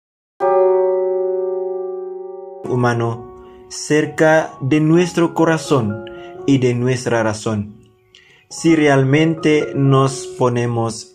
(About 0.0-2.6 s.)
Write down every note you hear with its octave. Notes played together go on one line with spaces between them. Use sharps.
F#3 G4